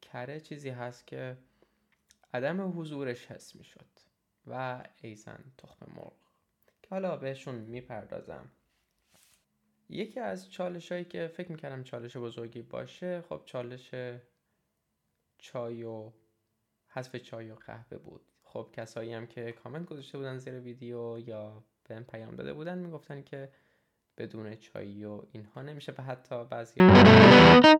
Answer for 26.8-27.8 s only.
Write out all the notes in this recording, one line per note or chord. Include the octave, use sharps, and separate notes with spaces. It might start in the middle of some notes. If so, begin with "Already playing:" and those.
Already playing: F#3
G2
B3
B2 A3
G3
B3
E2
D#4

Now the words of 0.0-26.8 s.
کره چیزی هست که عدم حضورش حس می‌شد. و ایزن تخم مرغ. که حالا بهشون می‌پردازم. یکی از چالش هایی که فکر می‌کردم چالش بزرگی باشه خب چالش چای و حذف چای و قهوه بود. خب کسایی هم که کامنت گذاشته بودن زیر ویدیو یا بهم پیام داده بودن می‌گفتن که بدون چای و اینها نمیشه و حتی بعضی